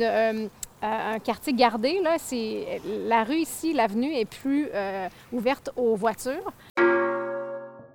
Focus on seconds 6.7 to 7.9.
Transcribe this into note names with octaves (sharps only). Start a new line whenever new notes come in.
C3 A#3 C#4 F4 C#5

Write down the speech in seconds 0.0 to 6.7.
euh, un quartier gardé. Là. La rue ici, l'avenue, est plus ouverte aux voitures.